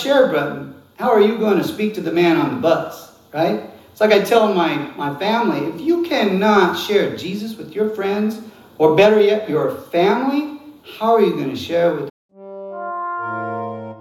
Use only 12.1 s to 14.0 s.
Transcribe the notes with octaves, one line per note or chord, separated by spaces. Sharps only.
G3
F4
A2 A#4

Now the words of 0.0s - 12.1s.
share button, how are you going to speak to the man on the bus, right? It's like I tell my, my family if you cannot share Jesus with your friends, or better yet, your family, how are you going to share with